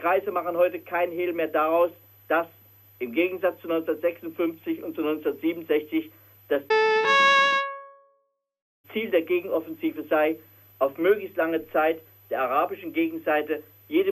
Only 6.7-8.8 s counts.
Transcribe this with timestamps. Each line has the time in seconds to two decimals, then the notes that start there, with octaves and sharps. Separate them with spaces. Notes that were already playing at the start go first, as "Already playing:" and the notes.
Already playing: A4
7.06 C#5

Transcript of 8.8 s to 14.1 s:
Ziel der Gegenoffensive sei, auf möglichst lange Zeit der arabischen Gegenseite jede